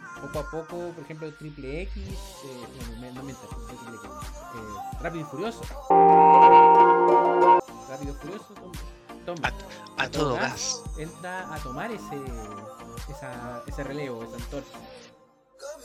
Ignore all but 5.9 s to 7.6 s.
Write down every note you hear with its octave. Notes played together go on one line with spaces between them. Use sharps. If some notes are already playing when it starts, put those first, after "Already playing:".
Already playing: F3 D4 G4 A#4 C5 D5
A#3 F4
C5
A#3 F4 A#4
A#3 F4
A#3 F4 D5
F5
A#3 F4 C5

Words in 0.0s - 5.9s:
poco a poco, por ejemplo, Triple X, eh, bueno, no miento, Triple X, eh, Rápido y Furioso,